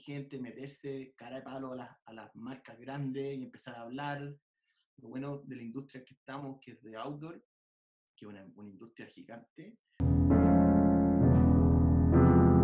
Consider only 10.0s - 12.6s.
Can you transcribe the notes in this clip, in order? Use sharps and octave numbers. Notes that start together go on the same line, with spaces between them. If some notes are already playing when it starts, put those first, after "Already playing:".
Already playing: E1 E2 C#3
G#2 F3 A3 C#4 F4
E1 E2 C#3
E2 C3 F3 G#3